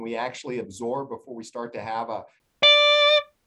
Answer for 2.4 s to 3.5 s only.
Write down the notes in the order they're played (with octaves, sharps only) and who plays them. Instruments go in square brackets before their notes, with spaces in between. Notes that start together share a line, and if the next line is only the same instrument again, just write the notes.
[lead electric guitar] D5